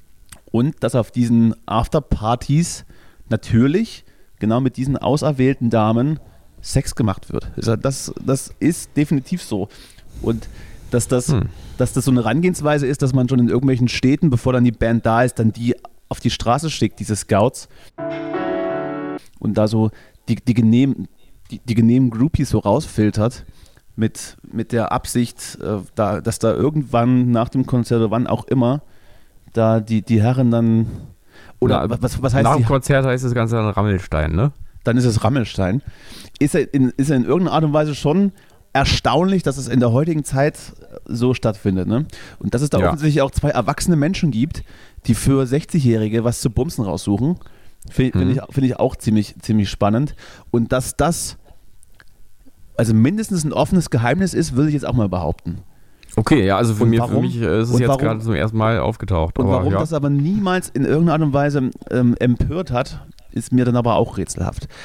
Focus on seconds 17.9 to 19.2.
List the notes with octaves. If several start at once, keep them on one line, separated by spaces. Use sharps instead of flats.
D3 E4
F#3 C#4 E4 F#4
D3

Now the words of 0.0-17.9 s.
Und dass auf diesen Afterpartys natürlich genau mit diesen auserwählten Damen Sex gemacht wird. Das, das ist definitiv so. Und dass das, Hm. dass das so eine Herangehensweise ist, dass man schon in irgendwelchen Städten, bevor dann die Band da ist, dann die auf die Straße schickt, diese Scouts,